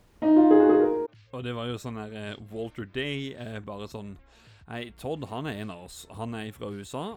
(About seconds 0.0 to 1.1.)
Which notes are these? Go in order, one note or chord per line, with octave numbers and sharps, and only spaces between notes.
D#4
F4
G#4
F#4
G#4
A#4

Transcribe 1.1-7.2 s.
Og det var jo sånn eh, Walter Day bare sånn Nei, Todd han er en av oss. Han er fra USA.